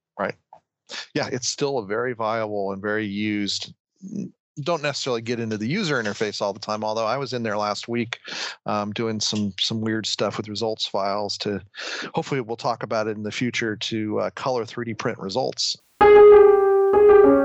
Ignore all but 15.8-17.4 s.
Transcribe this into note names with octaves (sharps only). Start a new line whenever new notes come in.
G#4
G#4
G4
G#4
G4
C#4